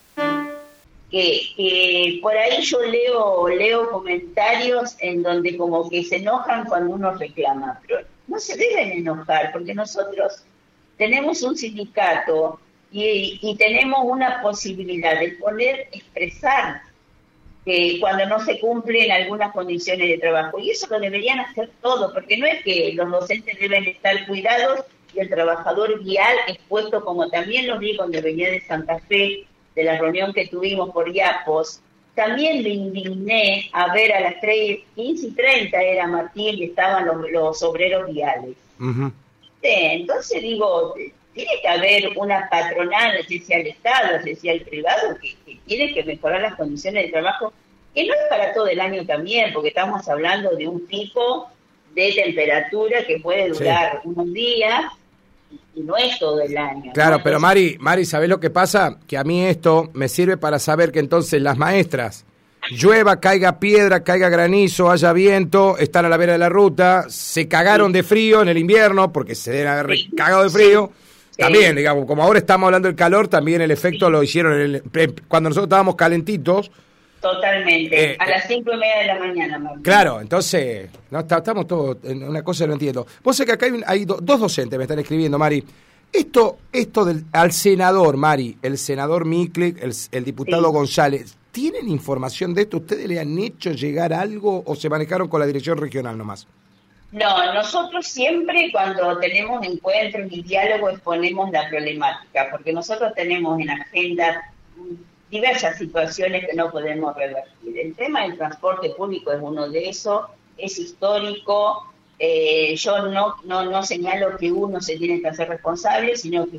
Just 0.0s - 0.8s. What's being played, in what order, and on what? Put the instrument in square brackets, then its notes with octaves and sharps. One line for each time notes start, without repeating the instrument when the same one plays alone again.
[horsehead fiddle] D4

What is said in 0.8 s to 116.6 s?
que, que, por ahí yo leo leo comentarios en donde como que se enojan cuando uno reclama, pero no se deben enojar, porque nosotros tenemos un sindicato y, tenemos una posibilidad de poder expresar que cuando no se cumplen algunas condiciones de trabajo. Y eso lo deberían hacer todos, porque no es que los docentes deben estar cuidados y el trabajador vial expuesto, como también lo vi cuando venía de Santa Fe, de la reunión que tuvimos por IAPOS, también me indigné a ver a las 3, 15 y 30 era Martín y estaban los, obreros viales. entonces digo, tiene que haber una patronal, si al Estado, no sé si al privado, que, tiene que mejorar las condiciones de trabajo, que no es para todo el año también, porque estamos hablando de un pico de temperatura que puede durar unos días y no es todo el año. Claro, pero Mari, Mari, ¿sabés lo que pasa? Que a mí esto me sirve para saber que entonces las maestras, llueva, caiga piedra, caiga granizo, haya viento, están a la vera de la ruta, se cagaron de frío en el invierno, porque se deben haber cagado de frío. También, digamos, como ahora estamos hablando del calor, también el efecto lo hicieron cuando nosotros estábamos calentitos Totalmente, eh, a las cinco y media de la mañana. Claro, entonces, no, estamos todos en una cosa no entiendo. Vos sé que acá hay, dos docentes me están escribiendo, Mari. Esto, esto del, al senador, Mari, el senador Miklik, el, diputado González, ¿tienen información de esto? ¿Ustedes le han hecho llegar algo o se manejaron con la dirección regional nomás? No, nosotros siempre cuando tenemos encuentros y diálogos exponemos la problemática, porque nosotros tenemos en agenda diversas situaciones que no podemos revertir. El tema del transporte público es uno de esos, es histórico. Eh, yo no, no, no señalo que uno se tiene que hacer responsable, sino que